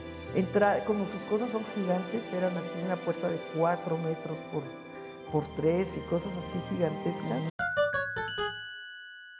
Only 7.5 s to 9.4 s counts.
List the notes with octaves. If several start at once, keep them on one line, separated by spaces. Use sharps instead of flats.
F5 F#6
D5
C#5 G#6
A4
F#7
G#4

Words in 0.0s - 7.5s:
entra, como sus cosas son gigantes, eran así una puerta de cuatro metros por, por tres y cosas así gigantescas.